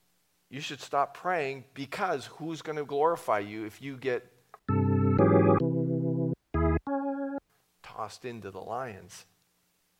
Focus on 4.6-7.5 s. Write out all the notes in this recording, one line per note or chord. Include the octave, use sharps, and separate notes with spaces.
G2 C3 A4
G#2 E3 F#3 C#4 G4 G#4
C3 E3
D#2 E4 G#4
C#4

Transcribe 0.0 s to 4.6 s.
you should stop praying because who's going to glorify you if you get